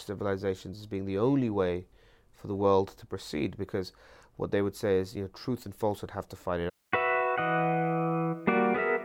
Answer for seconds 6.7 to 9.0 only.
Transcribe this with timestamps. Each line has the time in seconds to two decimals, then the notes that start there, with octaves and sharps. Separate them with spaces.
6.93 F#4 B4 E5
7.38 E3 D#5 F#5
8.47 G3 A#3 F#4 D5
8.74 B3 G#4 A#4 E5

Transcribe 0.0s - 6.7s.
of civilizations as being the only way for the world to proceed because what they would say is, you know, truth and falsehood have to fight it